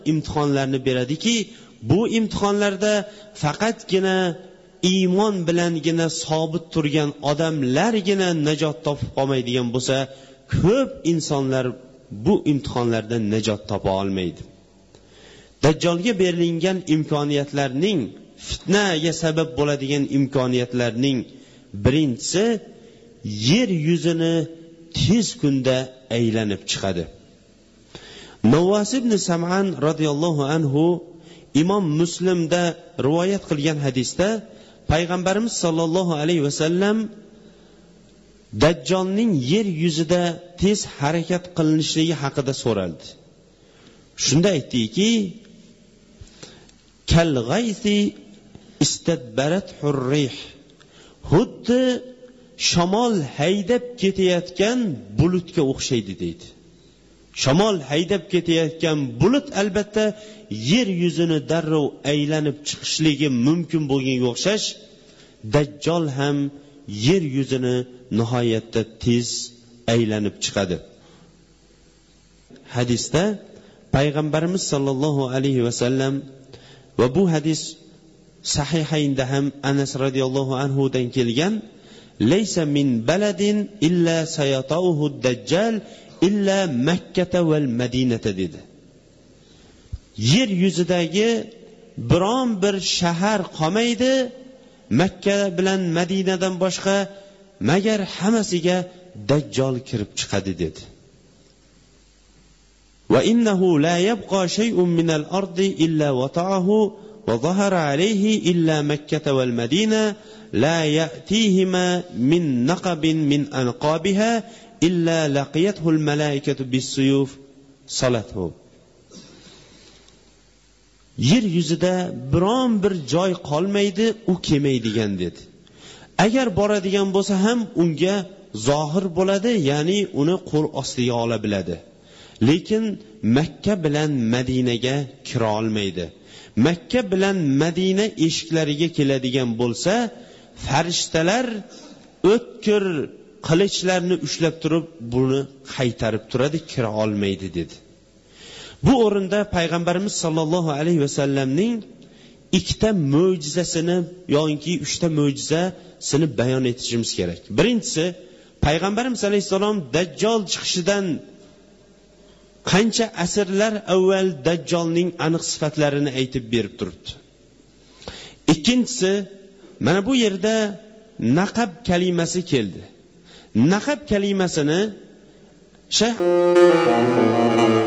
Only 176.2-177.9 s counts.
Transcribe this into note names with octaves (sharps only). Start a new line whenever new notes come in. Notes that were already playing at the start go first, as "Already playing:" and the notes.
Already playing: F3
F3
E3
A#2
B2
A2
A#2
A2
A#2
A2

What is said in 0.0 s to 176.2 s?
imtihonlarni beradiki bu imtihonlarda faqatgina iymon bilangina sobit turgan odamlargina najot topib qolmaydigan bo'lsa ko'p insonlar bu imtihonlardan najot topa olmaydi. Dajjolga berilingan imkoniyatlarning fitnaga sabab bo'ladigan imkoniyatlarning birinchisi yer yuzini tez kunda aylanib chiqadi. Navvas ibn saman roziyallohu anhu imom muslimda rivoyat qilgan hadisda payg'ambarimiz sollallohu alayhi vasallam dajjolning yer yuzida tez harakat qilinishligi haqida so'raldi. Shunda aytdiki xuddi shamol haydab ketayotgan bulutga o'xshaydi deydi. Shamol haydab ketayotgan bulut albatta yer yuzini darrov aylanib chiqishligi mumkin bo'lganga o'xshash dajjol ham yer yuzini nihoyatda tez aylanib chiqadi. Hadisda payg'ambarimiz sollallohu alayhi vasallam va bu hadis sahihaynda ham anas roziyallohu anhudan kelgan laysa min baladin illa sayatauhu dajjal illa makkata val madinata dedi. Yer yuzidagi biron bir shahar qolmaydi makka bilan madinadan boshqa magar hammasiga dajjol kirib chiqadi dedi وإنه لا يبقى شيء من الأرض إلا وطعه وظهر عليه إلا مكة والمدينة لا يأتيهما من نقب من أنقابها إلا لقيته الملائكة بالسيوف صلته yer yuzida biron bir joy qolmaydi u kelmaydigan dedi. Agar boradigan bo'lsa ham unga zohir bo'ladi ya'ni uni qo'l ostiga ola biladi. Lekin makka bilan madinaga kira olmaydi. Makka bilan madina eshiklariga keladigan bo'lsa farishtalar o'tkir qilichlarni ushlab turib buni qaytarib turadi kira olmaydi dedi. Bu o'rinda payg'ambarimiz sollallohu alayhi vasallamning ikkita mo'jizasini yoki uchta mo'jizasini bayon etishimiz kerak. Birinchisi payg'ambarimiz alayhissalom dajjol chiqishidan qancha asrlar avval dajjolning aniq sifatlarini aytib berib turibdi. Ikkinchisi mana bu yerda naqab kalimasi keldi. Naqab kalimasini shayx